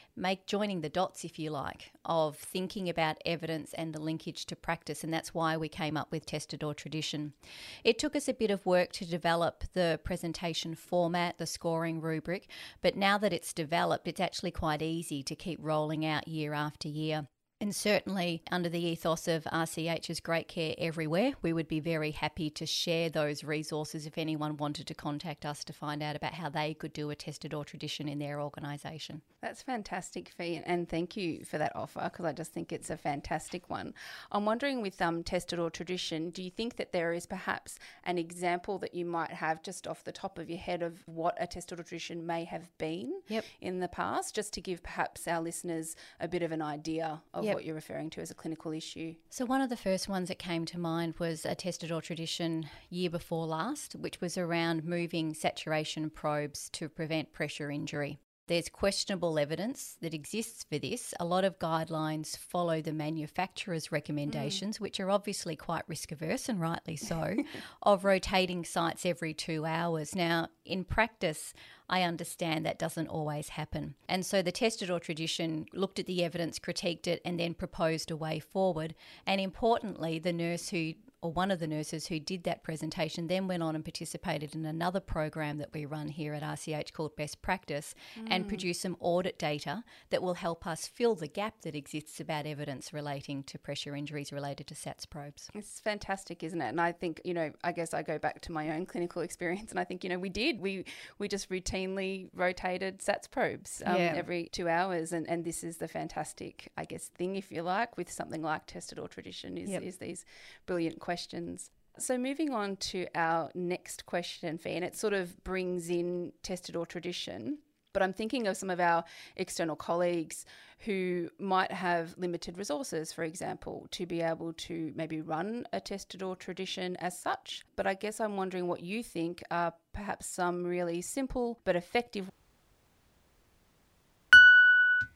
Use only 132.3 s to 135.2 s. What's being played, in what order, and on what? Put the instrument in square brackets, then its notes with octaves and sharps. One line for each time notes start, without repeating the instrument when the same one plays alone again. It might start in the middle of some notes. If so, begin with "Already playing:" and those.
[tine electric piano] F#6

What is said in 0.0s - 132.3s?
make joining the dots, if you like, of thinking about evidence and the linkage to practice. And that's why we came up with tested or tradition. It took us a bit of work to develop the presentation format, the scoring rubric, but now that it's developed, it's actually quite easy to keep rolling out year after year. And certainly, under the ethos of RCH's Great Care Everywhere, we would be very happy to share those resources if anyone wanted to contact us to find out about how they could do a tested or tradition in their organisation. That's fantastic, Fee, and thank you for that offer because I just think it's a fantastic one. I'm wondering with um, tested or tradition, do you think that there is perhaps an example that you might have just off the top of your head of what a tested or tradition may have been yep. in the past, just to give perhaps our listeners a bit of an idea of yep. What you're referring to as a clinical issue. So, one of the first ones that came to mind was a tested or tradition year before last, which was around moving saturation probes to prevent pressure injury. There's questionable evidence that exists for this. A lot of guidelines follow the manufacturer's recommendations, mm. which are obviously quite risk averse and rightly so, of rotating sites every two hours. Now, in practice, I understand that doesn't always happen. And so the tested or tradition looked at the evidence, critiqued it, and then proposed a way forward. And importantly, the nurse who or one of the nurses who did that presentation then went on and participated in another program that we run here at RCH called Best Practice mm. and produced some audit data that will help us fill the gap that exists about evidence relating to pressure injuries related to SATS probes. It's fantastic, isn't it? And I think, you know, I guess I go back to my own clinical experience and I think, you know, we did. We we just routinely rotated SATS probes um, yeah. every two hours and, and this is the fantastic, I guess, thing, if you like, with something like tested or tradition is, yep. is these brilliant questions questions. So, moving on to our next question, Fee, and it sort of brings in tested or tradition. But I'm thinking of some of our external colleagues who might have limited resources, for example, to be able to maybe run a tested or tradition as such. But I guess I'm wondering what you think are perhaps some really simple but effective